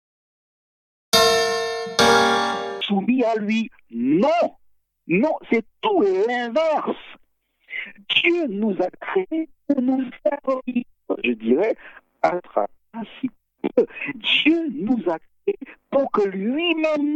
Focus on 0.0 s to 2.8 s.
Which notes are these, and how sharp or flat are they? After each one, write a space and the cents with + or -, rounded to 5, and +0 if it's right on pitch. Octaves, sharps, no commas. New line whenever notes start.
F4 +40 A#4 -30 E5 +15
G3 +15 A#3 +0 C#4 +5